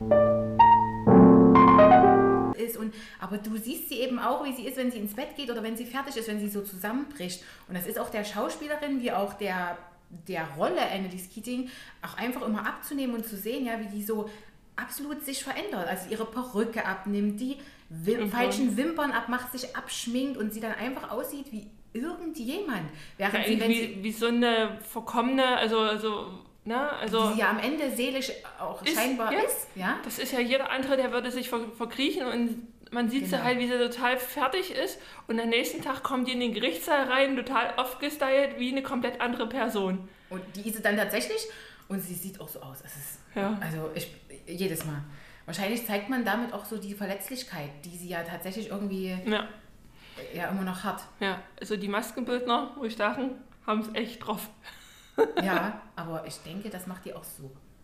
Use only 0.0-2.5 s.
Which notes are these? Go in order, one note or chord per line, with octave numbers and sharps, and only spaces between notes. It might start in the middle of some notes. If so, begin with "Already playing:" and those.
Already playing: A2
D5
A#5
A#2 F#3 A3 C4
C6
C6
D#5
F#5
G4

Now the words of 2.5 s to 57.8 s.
ist. Und, aber du siehst sie eben auch, wie sie ist, wenn sie ins Bett geht oder wenn sie fertig ist, wenn sie so zusammenbricht. Und das ist auch der Schauspielerin wie auch der der Rolle Annelies Keating auch einfach immer abzunehmen und zu sehen, ja, wie die so absolut sich verändert. Also ihre Perücke abnimmt, die Wim mhm. falschen Wimpern abmacht, sich abschminkt und sie dann einfach aussieht wie irgendjemand. Während ja, sie, wenn wie, sie, wie so eine verkommene, also, also Ne? Also, die ja am Ende seelisch auch ist, scheinbar ja, ist. Ja? Das ist ja jeder andere, der würde sich ver verkriechen und man sieht genau. sie halt, wie sie total fertig ist und am nächsten Tag kommt die in den Gerichtssaal rein, total aufgestylt, wie eine komplett andere Person. Und die ist sie dann tatsächlich und sie sieht auch so aus. Es ist, ja. Also ich, jedes Mal. Wahrscheinlich zeigt man damit auch so die Verletzlichkeit, die sie ja tatsächlich irgendwie ja, ja immer noch hat. Ja, also die Maskenbildner, wo ich dachte, haben es echt drauf. ja, aber ich denke, das macht die auch so,